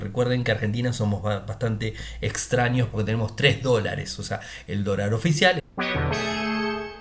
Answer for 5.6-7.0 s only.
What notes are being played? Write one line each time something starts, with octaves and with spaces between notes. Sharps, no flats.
F#3 B3 G4 C#5 D#5
E2 B2 D3
A3 G#4 G6 C#7 E7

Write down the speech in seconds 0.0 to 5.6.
Recuerden que Argentina somos bastante extraños porque tenemos tres dólares, o sea, el dólar oficial,